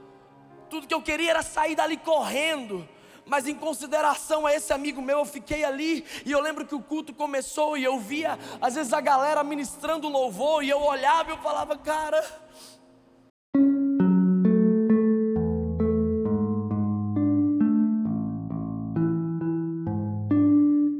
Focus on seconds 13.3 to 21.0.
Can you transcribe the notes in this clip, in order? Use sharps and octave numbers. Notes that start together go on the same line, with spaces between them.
C#4
F#3
A3
A3
E2
A3
G#2
G#2
D4
A3
A1
A1
E3
E3
G#2
D4